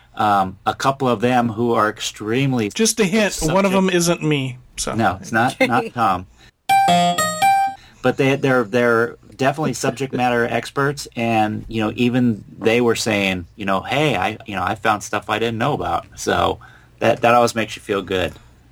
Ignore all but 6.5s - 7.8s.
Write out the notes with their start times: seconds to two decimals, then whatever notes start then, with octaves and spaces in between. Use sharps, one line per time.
6.70 G5
6.88 F3
7.18 D#5
7.42 G5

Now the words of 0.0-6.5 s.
Um, a couple of them who are extremely Just a hint: one of them isn't me. So no, it's not not Tom,